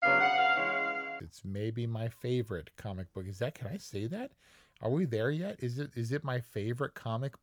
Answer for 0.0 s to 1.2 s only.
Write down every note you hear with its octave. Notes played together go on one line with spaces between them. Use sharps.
C#3 F#3 B3 D4 F5
F#5
F5
E3 G#3 C#4 E4 F5